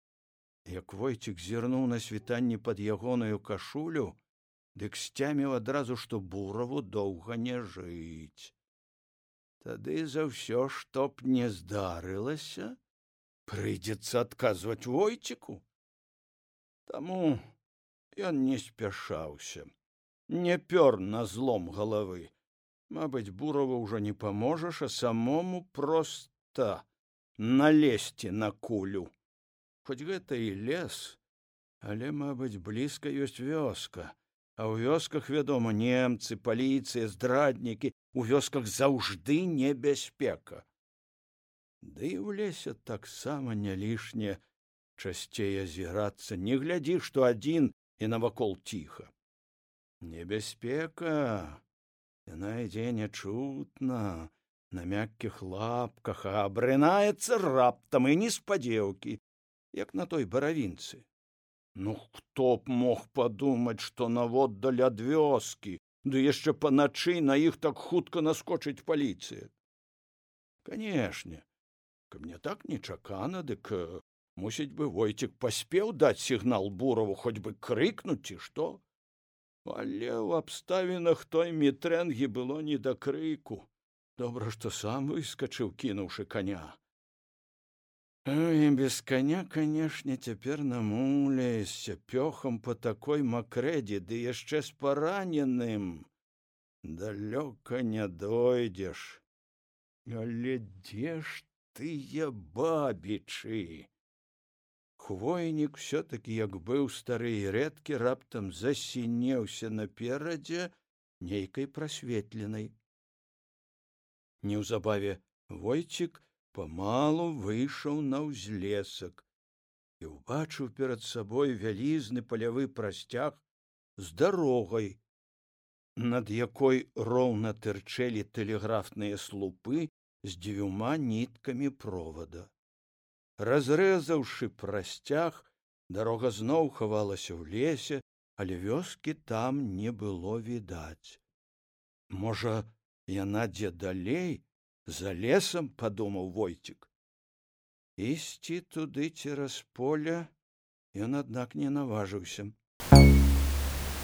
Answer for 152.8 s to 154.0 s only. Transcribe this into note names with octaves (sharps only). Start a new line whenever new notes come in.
C#2 C#7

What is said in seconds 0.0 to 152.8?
Як войцік зірнуў на світанні пад ягоную кашулю дык сцяміў адразу што бураву доўга не жыць. Тады за ўсё што б не здарылася прыйдзецца адказваць войціку. Таму ён не спяшаўся не пёр на злом галавы мабыць бурава ўжо не паможаш а самому проста налезці на кулю. Хоць гэта і лес але мабыць блізка ёсць вёска. А ў вёсках вядома немцы паліцыя здраднікі у вёсках заўжды небяспека ды і ў лесе таксама не лішне часцей азірацца не глядзі што адзін і навакол ціха небяспека яна ідзе нячутна на мяккіх лапках а абрынаецца раптам і неспадзеўкі як на той баравінцы. Ну хто б мог падумаць што наводдаль ад вёскі ды яшчэ паначы на іх так хутка наскочыць паліцыя? Канешне каб мне так нечакана дык мусіць бы войцік паспеў даць сігнал бураву хоць бы крыкнуць ці што але ў абставінах той мітрэнгі было не да крыку. Добра што сам выскачыў кінуўшы коня Ой, без коня канешне цяпер намуляешся пёхам по такой макрэдзе ды яшчэ з параненым. Далёка не дойдзеш. Але дзе ж тыя бабічы хвойнік все таки як быў стары і рэдкі раптам засінеўся наперадзе нейкай прасветленай. Неўзабаве войцік памалу выйшаў на ўзлесак і ўбачыў перад сабой вялізны палявы прасцяг з дарогай над якой роўна тырчэлі тэлеграфныя слупы з дзвюма ніткамі провода разрэзаўшы прасцяг дарога зноў хавалася ў лесе але вёскі там не было відаць. Можа яна дзе далей за лесам падумаў войцік ісці туды цераз поля ён аднак не наважыўся.